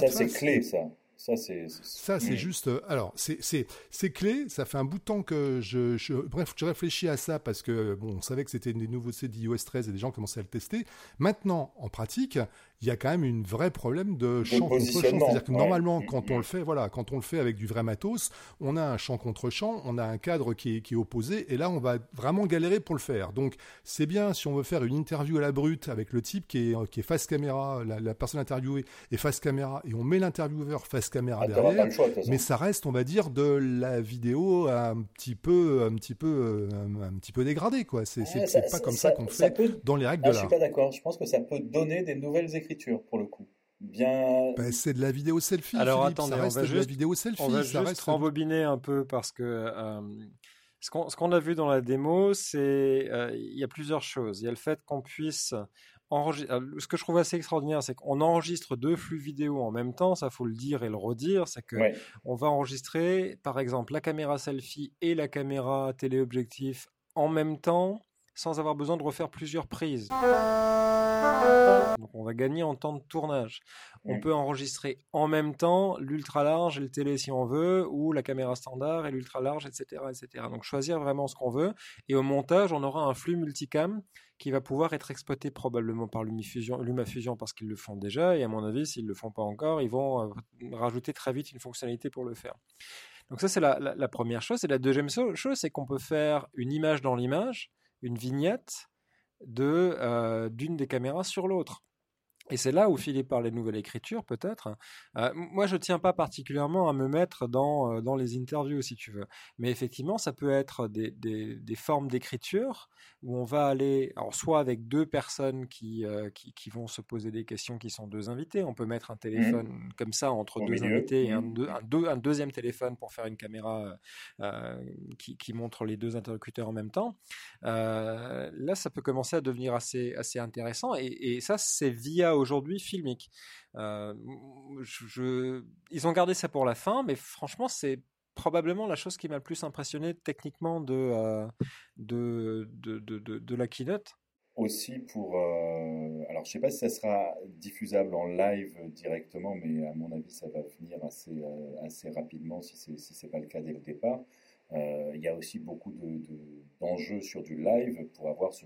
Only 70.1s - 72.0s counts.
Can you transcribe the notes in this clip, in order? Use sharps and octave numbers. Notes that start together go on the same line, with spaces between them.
C4
B3
A3
D4
C4
B3
G3
A3